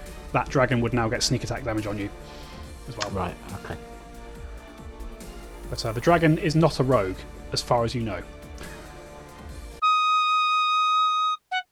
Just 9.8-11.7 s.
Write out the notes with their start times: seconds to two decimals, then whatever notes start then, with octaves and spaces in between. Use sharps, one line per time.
9.82 D#6
11.51 F#5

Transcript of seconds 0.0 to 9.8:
that dragon would now get sneak attack damage on you as well. Right. Okay. But uh, the dragon is not a rogue, as far as you know.